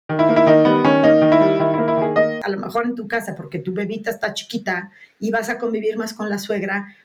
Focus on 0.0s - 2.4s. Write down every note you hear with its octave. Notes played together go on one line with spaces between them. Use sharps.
D#3
E4
A#3
E4
D#3 D#4
G3 B3
D#3 C#4
A#3 D#4
D#3
E4
G3
D#3 E4
A#3 E4
E4
D#3 G#4
A#3 D#5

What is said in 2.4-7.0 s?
a lo mejor en tu casa porque tu bebita está chiquita y vas a convivir más con la suegra,